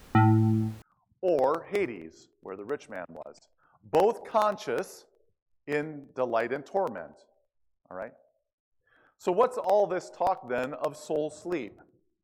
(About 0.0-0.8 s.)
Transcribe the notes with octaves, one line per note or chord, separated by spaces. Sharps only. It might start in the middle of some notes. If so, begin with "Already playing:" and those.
A2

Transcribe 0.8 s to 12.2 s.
or Hades, where the rich man was. Both conscious in delight and torment. All right? So, what's all this talk then of soul sleep?